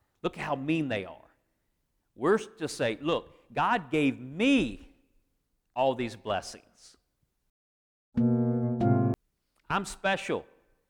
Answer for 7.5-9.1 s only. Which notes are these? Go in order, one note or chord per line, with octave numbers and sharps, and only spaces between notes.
B2 A#3
A2 C3 G#3 F4 F5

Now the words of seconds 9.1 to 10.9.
I'm special.